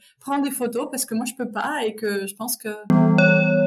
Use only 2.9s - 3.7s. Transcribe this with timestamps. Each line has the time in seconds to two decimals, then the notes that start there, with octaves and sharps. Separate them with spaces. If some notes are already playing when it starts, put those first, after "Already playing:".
Already playing: E3 G3 B3
3.18 C#5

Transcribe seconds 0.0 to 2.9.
prends des photos parce que moi je peux pas et que je pense que